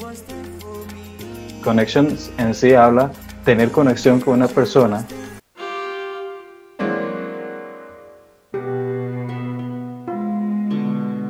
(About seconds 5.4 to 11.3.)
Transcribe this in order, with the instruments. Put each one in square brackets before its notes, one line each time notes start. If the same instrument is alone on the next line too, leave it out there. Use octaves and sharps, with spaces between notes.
[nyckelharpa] F4 G4
[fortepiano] E3 F#3 G#3 A#3 C4 D4
[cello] B2 [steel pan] G4 [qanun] F#5
[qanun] B3 E5 F#5
B3
[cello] G#3 [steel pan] F4
[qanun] B2 D3 C#6